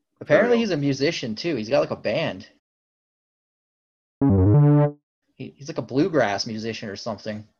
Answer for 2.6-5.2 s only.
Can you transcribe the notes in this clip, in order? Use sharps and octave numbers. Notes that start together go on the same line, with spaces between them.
C#3
G2
F#2
G#2
D3